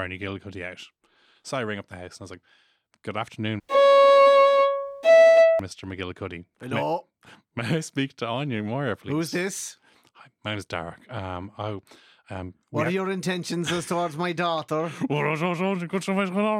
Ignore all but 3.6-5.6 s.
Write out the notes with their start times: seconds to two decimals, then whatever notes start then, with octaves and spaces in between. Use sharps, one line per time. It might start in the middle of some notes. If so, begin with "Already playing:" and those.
3.71 C#5
5.04 E5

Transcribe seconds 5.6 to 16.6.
Mr. McGillicuddy. Hello, May, may I speak to Anya Moore, please? who's this? Hi, my name is Derek. Um, oh, um, What are your intentions as towards my daughter?